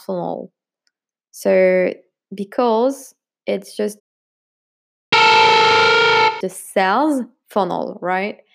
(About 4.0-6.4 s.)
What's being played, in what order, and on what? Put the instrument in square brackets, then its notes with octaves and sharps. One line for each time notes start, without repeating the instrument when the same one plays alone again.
[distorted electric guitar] A4 A#4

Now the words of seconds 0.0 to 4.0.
funnel. So, because it's just